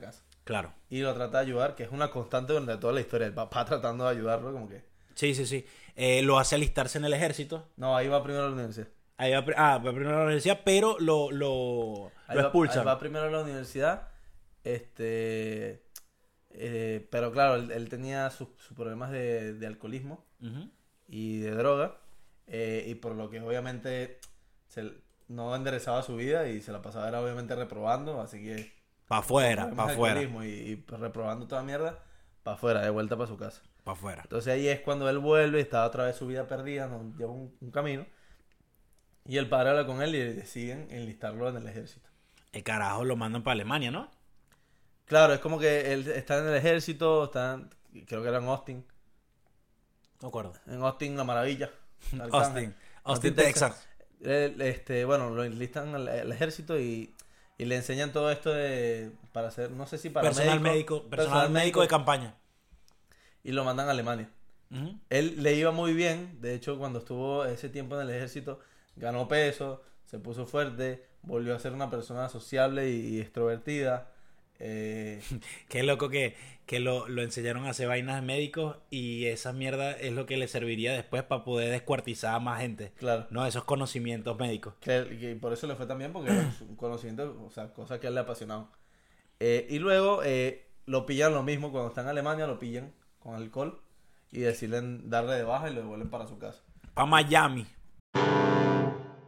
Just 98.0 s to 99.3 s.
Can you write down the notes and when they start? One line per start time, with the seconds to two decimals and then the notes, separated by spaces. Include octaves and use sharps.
98.15 G2 C3 G#4 A4